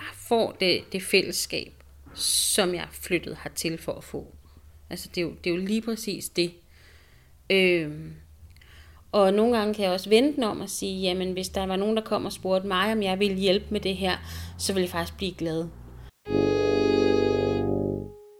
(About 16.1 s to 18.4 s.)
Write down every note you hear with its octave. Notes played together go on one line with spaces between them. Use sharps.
G1 G#4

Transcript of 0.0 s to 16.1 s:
får det, det fællesskab, som jeg flyttet hertil for at få. Altså det er jo, det er jo lige præcis det. Øh, og nogle gange kan jeg også vente om at sige, jamen hvis der var nogen, der kom og spurgte mig, om jeg ville hjælpe med det her, så ville jeg faktisk blive glad.